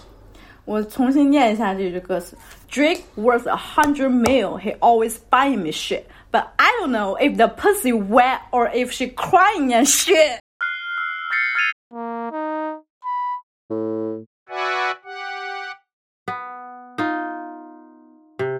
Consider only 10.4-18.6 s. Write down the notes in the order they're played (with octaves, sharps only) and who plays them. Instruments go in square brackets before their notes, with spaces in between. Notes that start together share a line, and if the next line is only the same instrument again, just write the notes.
[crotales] F6 F#6 C7
E6
E6 G6 A6 A#6 C7 C#7
F6 G#6 A6 C#7 D#7 F7
[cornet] A#3
D#4
B5
[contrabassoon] A2
[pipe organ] F#4 B4 D5 E5 F#5 G#5
G4 F#5
[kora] B3
D#4 F4
C3